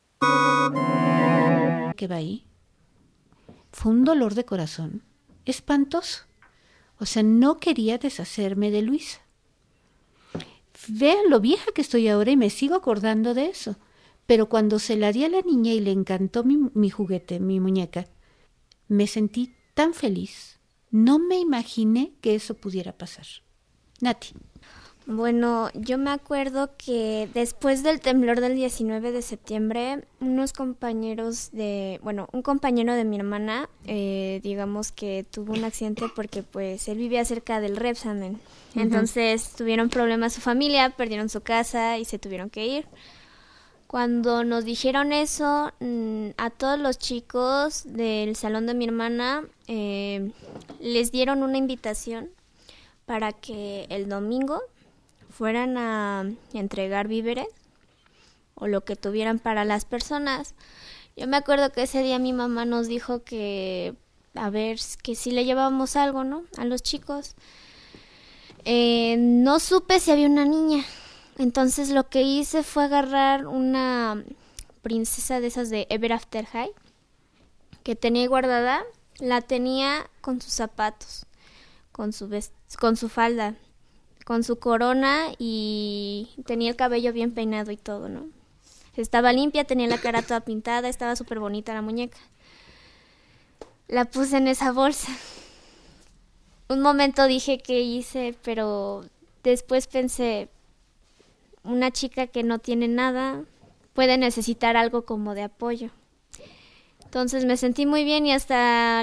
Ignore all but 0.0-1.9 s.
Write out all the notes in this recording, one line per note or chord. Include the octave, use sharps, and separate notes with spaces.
D3 C4 C#4 B4 C#6 D#6
E3 B3 C6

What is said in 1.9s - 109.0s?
que va ahí? Fue un dolor de corazón, espantoso. O sea, no quería deshacerme de Luisa. Vean lo vieja que estoy ahora y me sigo acordando de eso. Pero cuando se la di a la niña y le encantó mi, mi juguete, mi muñeca, me sentí tan feliz. No me imaginé que eso pudiera pasar. Nati. Bueno, yo me acuerdo que después del temblor del 19 de septiembre, unos compañeros de, bueno, un compañero de mi hermana, eh, digamos que tuvo un accidente porque pues él vivía cerca del Repsamen. Entonces tuvieron problemas su familia, perdieron su casa y se tuvieron que ir. Cuando nos dijeron eso, mm, a todos los chicos del salón de mi hermana eh, les dieron una invitación para que el domingo fueran a entregar víveres o lo que tuvieran para las personas. Yo me acuerdo que ese día mi mamá nos dijo que a ver que si le llevábamos algo, ¿no? A los chicos. Eh, no supe si había una niña. Entonces lo que hice fue agarrar una princesa de esas de Ever After High que tenía guardada, la tenía con sus zapatos, con su con su falda, con su corona y tenía el cabello bien peinado y todo, ¿no? Estaba limpia, tenía la cara toda pintada, estaba súper bonita la muñeca. La puse en esa bolsa. Un momento dije que hice, pero después pensé, una chica que no tiene nada puede necesitar algo como de apoyo. Entonces me sentí muy bien y hasta